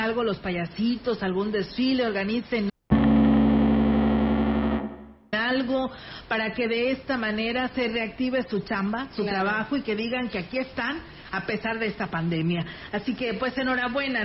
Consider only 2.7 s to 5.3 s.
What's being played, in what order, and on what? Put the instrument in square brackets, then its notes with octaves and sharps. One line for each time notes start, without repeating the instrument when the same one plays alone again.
[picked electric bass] C#2 A3 C#4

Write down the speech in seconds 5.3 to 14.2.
algo para que de esta manera se reactive su chamba, su trabajo y que digan que aquí están a pesar de esta pandemia. Así que pues enhorabuena,